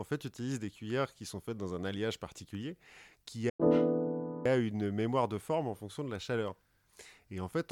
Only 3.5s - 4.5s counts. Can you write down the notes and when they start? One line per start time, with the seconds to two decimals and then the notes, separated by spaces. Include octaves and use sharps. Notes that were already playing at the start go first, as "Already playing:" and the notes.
3.59 E3 B3 D4 A4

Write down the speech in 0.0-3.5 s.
fait, utilisent des cuillères qui sont faites dans un alliage particulier, qui